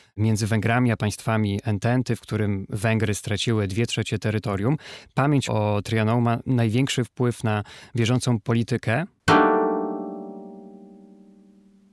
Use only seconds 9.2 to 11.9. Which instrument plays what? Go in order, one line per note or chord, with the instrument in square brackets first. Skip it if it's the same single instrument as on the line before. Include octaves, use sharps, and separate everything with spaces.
[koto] F#3 G3 A3 A#3 D4 D#4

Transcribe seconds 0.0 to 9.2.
między Węgrami a państwami Ententy, w którym Węgry straciły dwie trzecie terytorium. Pamięć o Trianon ma naj największy wpływ na bieżącą politykę,